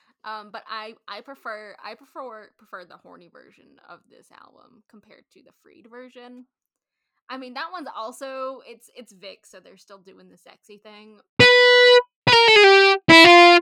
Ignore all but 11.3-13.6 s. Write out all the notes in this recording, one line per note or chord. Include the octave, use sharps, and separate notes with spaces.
B4
B4
A#4
A4
G#4
G4
E4
F4